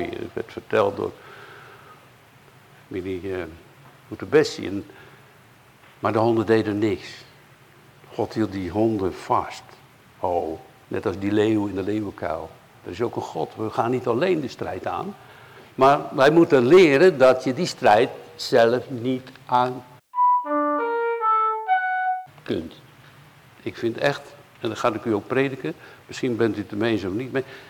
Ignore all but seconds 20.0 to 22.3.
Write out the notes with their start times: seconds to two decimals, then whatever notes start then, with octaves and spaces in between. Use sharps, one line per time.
20.14 B5
20.45 D4
20.78 A#4
21.20 A4
21.68 F#5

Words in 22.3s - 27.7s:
kunt. Ik vind echt, en dan ga ik u ook prediken, misschien bent u het ermee eens of niet mee.